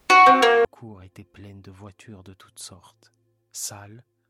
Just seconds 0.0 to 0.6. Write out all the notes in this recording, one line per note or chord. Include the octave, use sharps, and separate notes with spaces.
F#4
C4
A#3